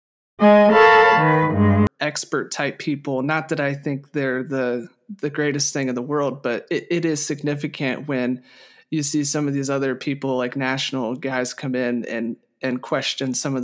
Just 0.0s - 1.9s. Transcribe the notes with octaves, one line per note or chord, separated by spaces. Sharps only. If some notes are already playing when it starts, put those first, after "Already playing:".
G#3 D#5 G#5
A4 A#4 C#5 F5 A5 B5
D#3 B4
G2 G#3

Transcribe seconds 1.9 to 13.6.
expert type people. Not that I think they're the the greatest thing in the world, but it, it is significant when you see some of these other people like national guys come in and and question some of